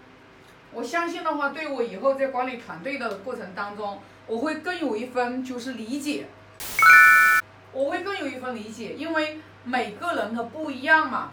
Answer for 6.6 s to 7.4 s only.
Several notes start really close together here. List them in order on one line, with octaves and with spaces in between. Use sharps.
C#7 E6 F#6 D7 A6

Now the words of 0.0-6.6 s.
我相信的话，对我以后在管理团队的过程当中，我会更有一分就是理解，